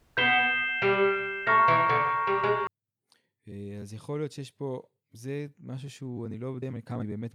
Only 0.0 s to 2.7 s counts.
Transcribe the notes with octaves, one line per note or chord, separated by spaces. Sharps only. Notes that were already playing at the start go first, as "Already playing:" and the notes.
B3 G6 C7 E7 G7
G3
A3 A#5 C#6 F6 A#6
E3
D3
G3
G#3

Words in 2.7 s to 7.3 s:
אה, אז יכול להיות שיש פה, זה משהו שהוא, אני לא יודע כמה אני באמת